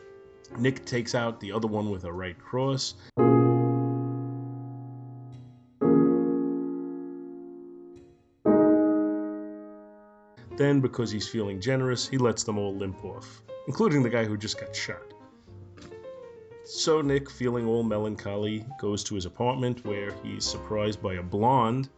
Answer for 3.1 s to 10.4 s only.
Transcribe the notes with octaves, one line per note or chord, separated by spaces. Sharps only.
B2 A#3 C#4 F4 G#4
F3 A#3 C#4 G#4
G#3 D#4 G#4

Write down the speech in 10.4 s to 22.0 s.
Then, because he's feeling generous, he lets them all limp off, including the guy who just got shot. So, Nick, feeling all melancholy, goes to his apartment where he's surprised by a blonde